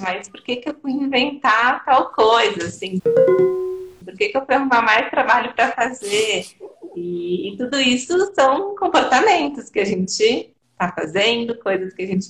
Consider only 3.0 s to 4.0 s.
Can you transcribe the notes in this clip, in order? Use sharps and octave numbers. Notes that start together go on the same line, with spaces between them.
A#4
C5
F#4
F#4